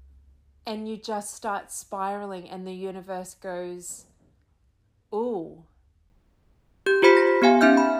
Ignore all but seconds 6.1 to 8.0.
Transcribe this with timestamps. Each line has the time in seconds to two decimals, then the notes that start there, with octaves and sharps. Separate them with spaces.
6.86 G4 G6
7.02 F4 G4 C5 B5 B6
7.17 A#6
7.42 B3 G4 F5 G#5
7.61 C#4 D#4 E5 F6 G6
7.77 B5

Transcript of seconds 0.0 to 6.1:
And you just start spiraling, and the universe goes, Ooh,